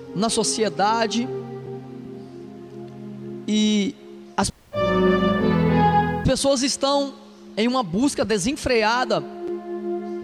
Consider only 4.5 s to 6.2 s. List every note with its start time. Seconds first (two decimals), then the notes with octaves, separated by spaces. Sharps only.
4.75 G#1 G#2 F#3 D5
5.07 D5
5.38 E2 B2 G#3 B3 A4
5.71 G#4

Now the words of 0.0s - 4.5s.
na sociedade. E as